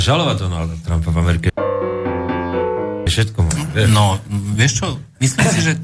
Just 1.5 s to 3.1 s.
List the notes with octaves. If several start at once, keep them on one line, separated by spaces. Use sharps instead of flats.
G2 C5 D5
F#3
F2
F2
F#3 A4 B4
G#2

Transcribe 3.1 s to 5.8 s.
všetko. Vieš. No, vieš čo, myslím si, že